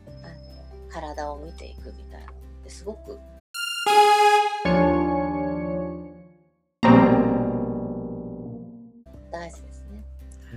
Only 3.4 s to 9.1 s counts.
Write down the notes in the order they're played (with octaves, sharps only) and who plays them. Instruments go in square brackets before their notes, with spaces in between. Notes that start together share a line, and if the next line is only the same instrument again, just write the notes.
[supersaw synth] F6
G#4 G#5
[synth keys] D#2 F3 D4 C#5 G#5 C#7
[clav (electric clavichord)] A#1 B2 G3 [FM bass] A#3 [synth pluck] C4 A#5